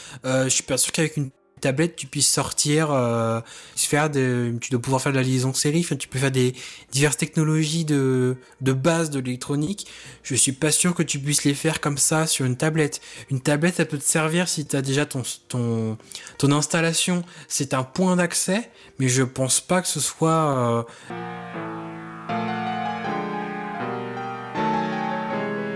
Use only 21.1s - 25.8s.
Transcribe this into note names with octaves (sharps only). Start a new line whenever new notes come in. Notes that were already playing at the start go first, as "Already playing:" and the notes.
Already playing: A#2 F3 A#3 F#5
A2 E3 A3
A#2 F3 A3 F5
F#5
F#5
G#5
D3 F3 G#3 G5
G#5
G5
F5
B2 G3 A#3 F#5
G5
D#3 F#3 A3 A5
G#5
G5
C#5
C3 E3 G#3 C#5
B4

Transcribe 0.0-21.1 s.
Euh, je suis pas sûr qu'avec une tablette tu puisses sortir euh, faire tu dois pouvoir faire de la liaison série tu peux faire des diverses technologies de de base de l'électronique. Je suis pas sûr que tu puisses les faire comme ça sur une tablette. Une tablette ça peut te servir si tu as déjà ton ton ton installation. C'est un point d'accès mais je pense pas que ce soit euh,